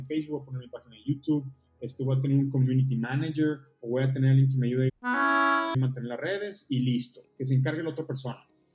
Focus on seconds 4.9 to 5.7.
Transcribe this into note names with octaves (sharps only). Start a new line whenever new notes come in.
B3
C#4 E4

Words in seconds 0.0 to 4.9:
de Facebook, voy a poner mi página de YouTube, este, voy a tener un community manager o voy a tener alguien que me ayude